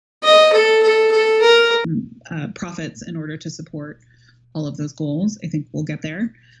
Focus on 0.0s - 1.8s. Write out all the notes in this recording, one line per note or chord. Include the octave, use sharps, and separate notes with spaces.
D#5
A4
A4
A4
A#4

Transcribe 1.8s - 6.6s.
uh, profits in order to support all of those goals. I think we'll get there.